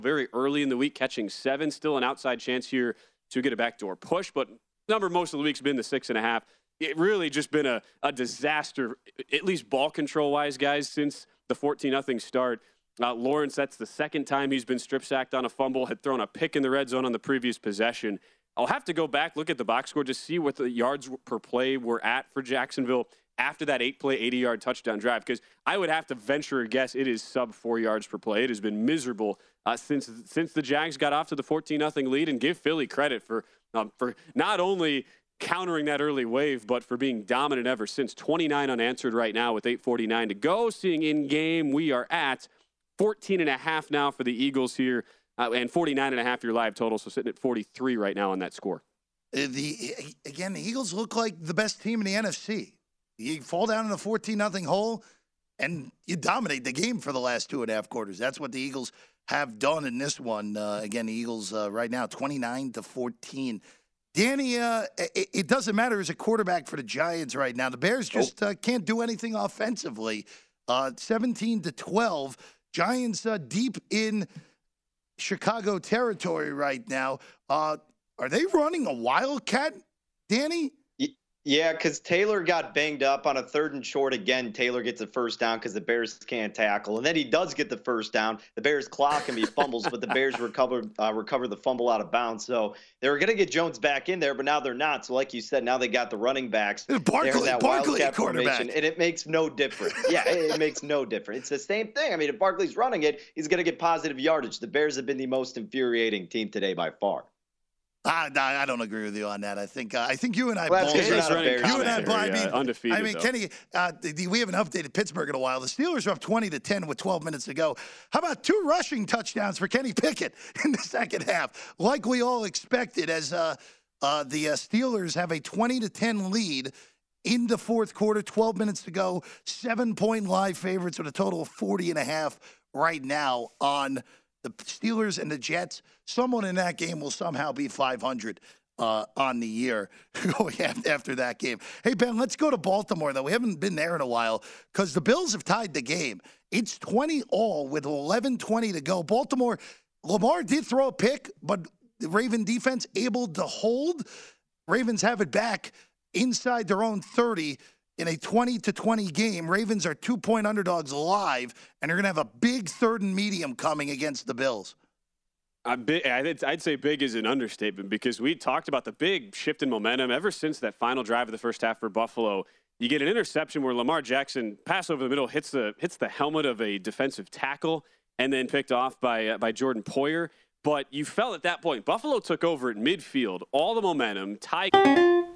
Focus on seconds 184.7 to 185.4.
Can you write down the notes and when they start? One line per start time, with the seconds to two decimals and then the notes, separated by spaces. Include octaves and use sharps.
184.74 G4
184.85 C#4
184.96 F4